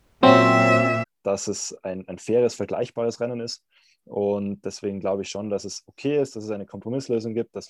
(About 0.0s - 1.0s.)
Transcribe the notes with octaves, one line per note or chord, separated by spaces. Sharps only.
A#2 F#3 C4 C#4 E5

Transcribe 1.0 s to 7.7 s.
dass es ein, ein faires, vergleichbares Rennen ist. Und deswegen glaube ich schon, dass es okay ist, dass es eine Kompromisslösung gibt, dass